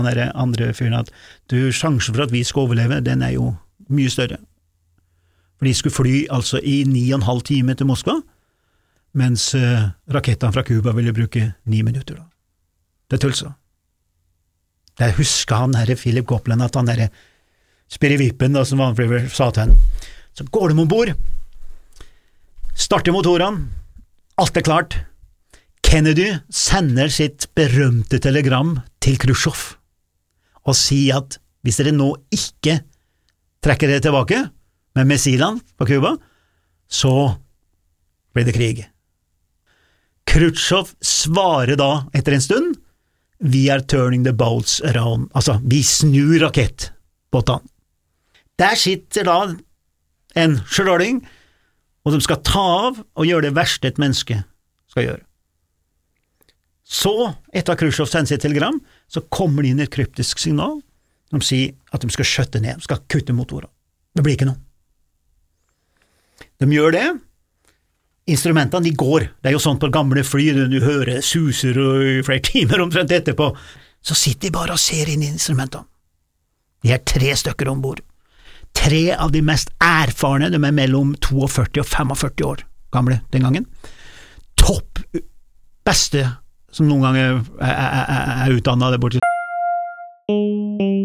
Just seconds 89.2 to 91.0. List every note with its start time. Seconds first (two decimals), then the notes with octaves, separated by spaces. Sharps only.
89.23 F5
90.29 G#3
90.80 G3